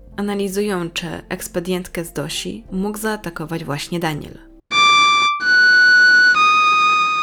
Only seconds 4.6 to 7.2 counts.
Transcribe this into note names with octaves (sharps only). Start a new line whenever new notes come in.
D6
F#6
D#6